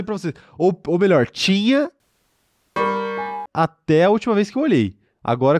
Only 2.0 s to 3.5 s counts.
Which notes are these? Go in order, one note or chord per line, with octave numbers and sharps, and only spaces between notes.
G3 A#4 C#6
G#5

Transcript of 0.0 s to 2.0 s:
pra vocês. Ou, ou melhor, tinha